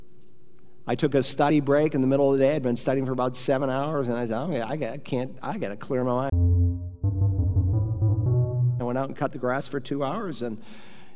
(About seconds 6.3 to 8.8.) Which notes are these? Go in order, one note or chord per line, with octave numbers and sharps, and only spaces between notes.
F2
G2
G2
F2
G2
A2
A2
G2
B2